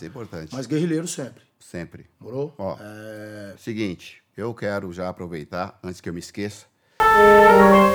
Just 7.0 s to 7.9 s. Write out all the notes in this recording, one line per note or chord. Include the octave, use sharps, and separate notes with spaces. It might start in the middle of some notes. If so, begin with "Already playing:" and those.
Already playing: A4
G#3
A4
G3 A#4
C#5
C5